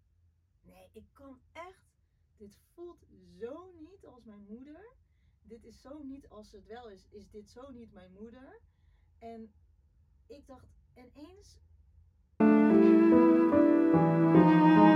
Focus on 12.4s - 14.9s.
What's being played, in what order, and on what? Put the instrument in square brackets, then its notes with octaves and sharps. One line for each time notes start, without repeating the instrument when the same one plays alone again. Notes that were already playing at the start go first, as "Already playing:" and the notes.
Already playing: [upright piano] A3 F4 [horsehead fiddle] D4
[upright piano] G3 [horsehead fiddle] E4
[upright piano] B3
[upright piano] D4 [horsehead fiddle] E4
[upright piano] E3
[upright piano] F3 [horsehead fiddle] D#4
[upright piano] G#3